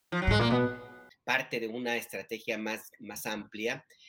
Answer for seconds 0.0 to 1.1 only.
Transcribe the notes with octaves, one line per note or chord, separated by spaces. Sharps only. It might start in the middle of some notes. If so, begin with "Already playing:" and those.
F3
F#3
G#2 G#3
A#2 A#3
B2 B3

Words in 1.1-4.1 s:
parte de una estrategia más, más amplia,